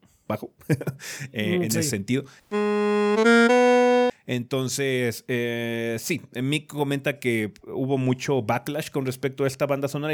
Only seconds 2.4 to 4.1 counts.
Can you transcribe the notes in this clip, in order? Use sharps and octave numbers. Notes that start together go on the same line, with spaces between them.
G#3
A3
A#3
B3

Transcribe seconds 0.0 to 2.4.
bajo eh, mm, en ese sentido.